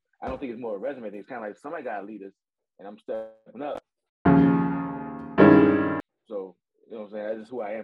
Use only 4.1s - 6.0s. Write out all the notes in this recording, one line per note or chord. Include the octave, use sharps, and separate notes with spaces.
D#2 C#3 F3
G2 D#3 G#3 C#4 E4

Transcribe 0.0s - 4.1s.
I don't think it's more a resume thing. It's kind of like somebody got to lead us, and I'm stepping up.